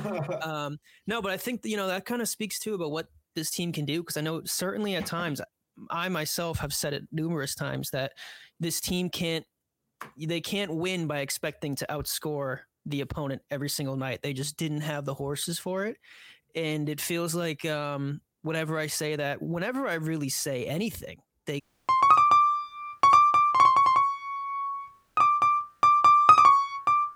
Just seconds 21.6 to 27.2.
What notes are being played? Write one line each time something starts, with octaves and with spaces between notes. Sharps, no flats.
C6
C#6
D#6
D6
D6
C#6
D6
D6
C6
C#6
C6
C#6
C6
C#6
D#6
D6
D6
D6
D6
D#6
D6
C#6
D6